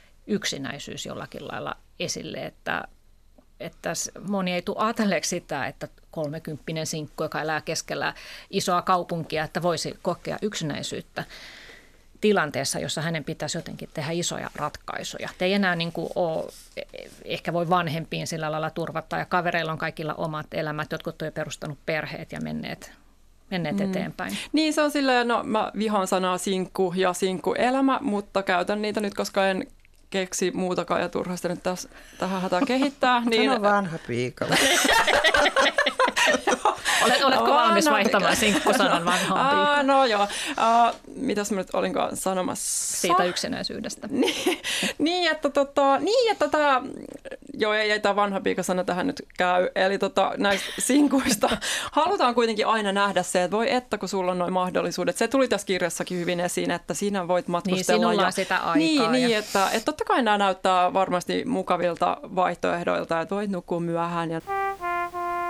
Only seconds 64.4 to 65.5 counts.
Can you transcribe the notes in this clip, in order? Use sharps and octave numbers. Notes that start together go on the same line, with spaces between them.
G4
F4
F4